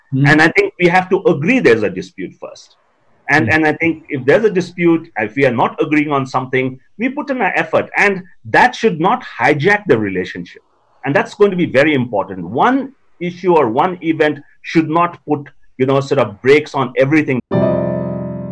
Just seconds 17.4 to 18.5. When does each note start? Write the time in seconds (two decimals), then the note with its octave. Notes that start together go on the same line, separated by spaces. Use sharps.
17.51 F2 C3 G3 D5
17.62 D#5
17.73 D5